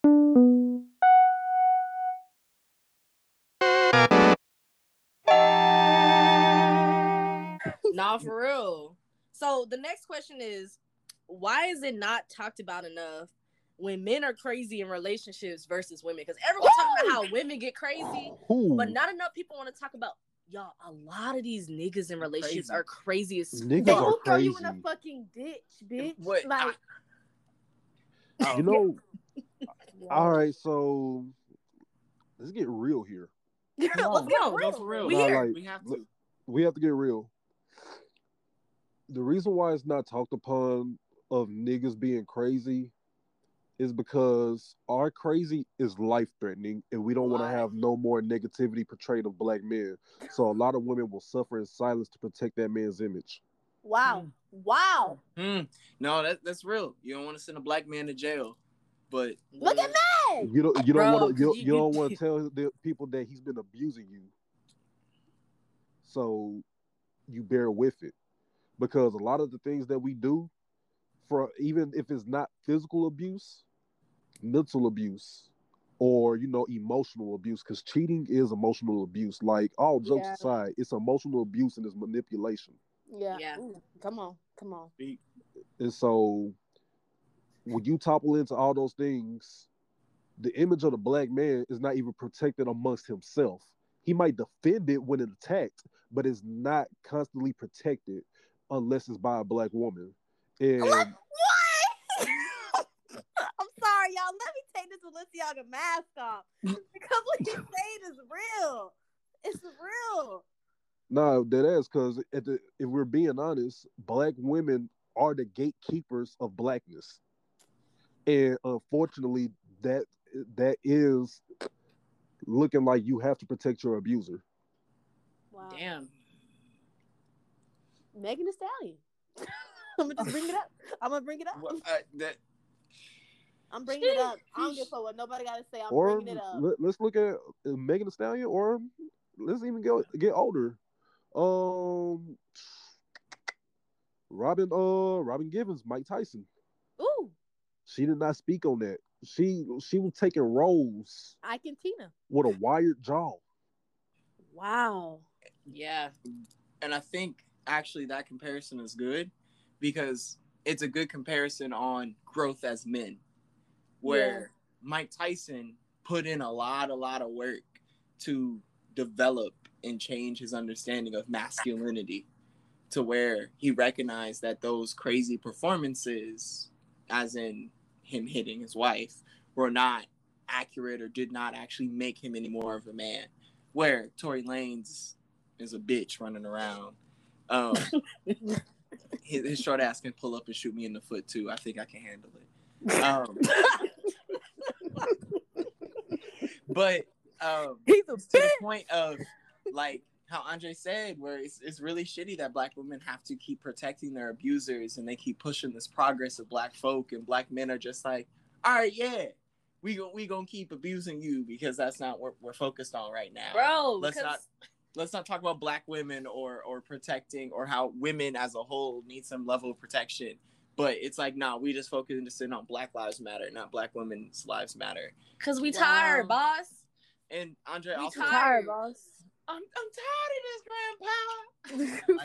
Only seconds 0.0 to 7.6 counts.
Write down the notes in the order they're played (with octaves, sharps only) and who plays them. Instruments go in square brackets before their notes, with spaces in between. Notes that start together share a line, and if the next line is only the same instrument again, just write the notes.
[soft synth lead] D4
B3
F#5
[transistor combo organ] F#4 C5
B2 A#4 F5 G#5 D6
F#3 G#3 A3 B3 D4
[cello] F3 D#4 [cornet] G4 [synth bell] D#5 F#5 [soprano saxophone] A5